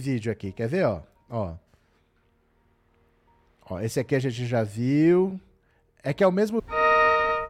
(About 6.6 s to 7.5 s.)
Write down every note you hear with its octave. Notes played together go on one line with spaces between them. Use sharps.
A#4 D#5